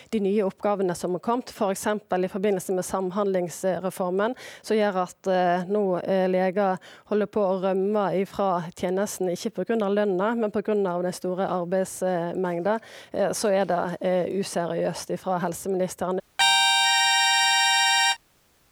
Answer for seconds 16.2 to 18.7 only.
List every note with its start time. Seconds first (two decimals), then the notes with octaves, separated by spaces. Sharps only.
16.39 G5 A#5 A#6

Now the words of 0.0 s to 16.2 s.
de nye oppgavene som har kommet, f.eks. i forbindelse med Samhandlingsreformen, som gjør at nå leger holder på å rømme fra tjenesten, ikke pga. lønna, men pga. den store arbeidsmengda, så er det useriøst fra helseministeren.